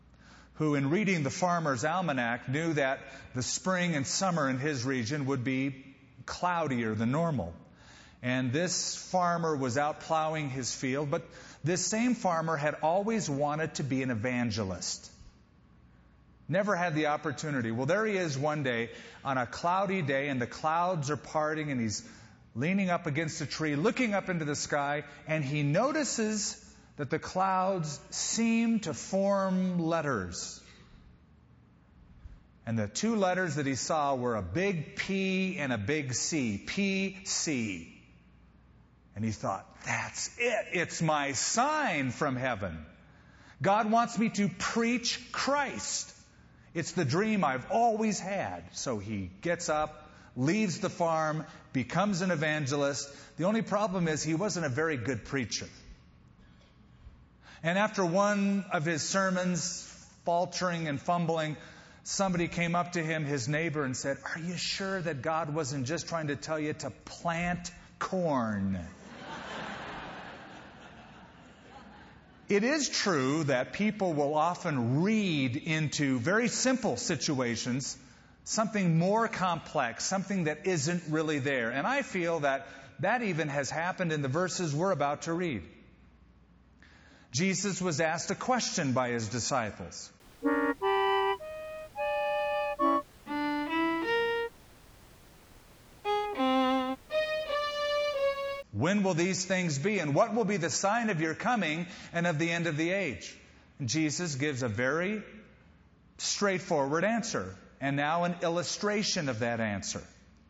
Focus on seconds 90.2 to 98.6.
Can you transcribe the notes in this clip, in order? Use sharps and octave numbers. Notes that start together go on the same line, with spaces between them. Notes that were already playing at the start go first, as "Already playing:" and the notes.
C#4 D4 A#4
G4 A5 B5
D#5
D5 G#5
C#4 E4 D5 C#6
D4
E4
A#4
G#4
C4
D#5
D5
C#5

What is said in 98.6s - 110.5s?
When will these things be? And what will be the sign of your coming and of the end of the age? And Jesus gives a very straightforward answer and now an illustration of that answer.